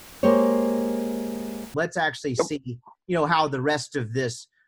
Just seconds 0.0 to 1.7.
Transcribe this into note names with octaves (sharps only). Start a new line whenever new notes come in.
G#3 A#3 G4 C5 C#5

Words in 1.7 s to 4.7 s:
Let's actually see, you know, how the rest of this